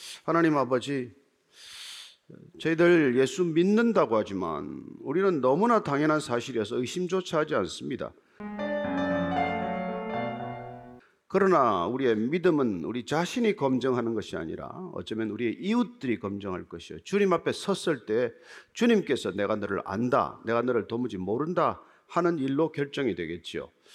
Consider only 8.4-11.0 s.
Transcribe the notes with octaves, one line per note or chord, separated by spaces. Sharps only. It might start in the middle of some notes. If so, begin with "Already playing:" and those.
Already playing: G#3
D4 D5
F#2
D5
F3
F#5
A3 F5
F#3
A3
D5
B2 F5
B2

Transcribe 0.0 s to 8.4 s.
하나님 아버지 저희들 예수 믿는다고 하지만 우리는 너무나 당연한 사실이어서 의심조차 하지 않습니다.